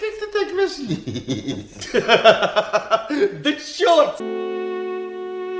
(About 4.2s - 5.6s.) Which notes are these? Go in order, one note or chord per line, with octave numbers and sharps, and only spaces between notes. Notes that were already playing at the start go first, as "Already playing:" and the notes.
Already playing: A3 C4 F#4
F#4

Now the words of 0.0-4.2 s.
как-то так вошли. Да черт